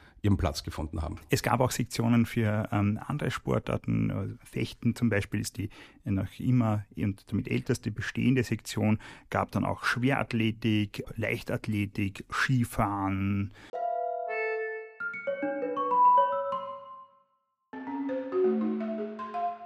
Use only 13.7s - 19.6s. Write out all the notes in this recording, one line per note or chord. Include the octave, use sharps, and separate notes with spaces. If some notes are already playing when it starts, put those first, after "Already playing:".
B4 E5 F5
A4
F6
C#7
C#5
D4
B4
C#6
B5
B5
C#5
E6
C6
C4
C#4
C5
F#4
A3
D#4
E5
G#4
C6
F5